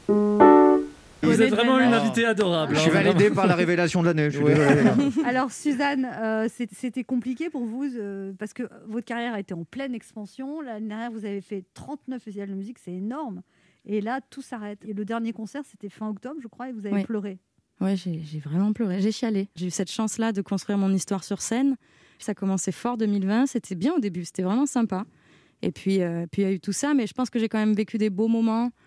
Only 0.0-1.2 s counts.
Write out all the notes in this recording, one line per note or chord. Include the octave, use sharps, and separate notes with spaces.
G#3
D4 F#4 A4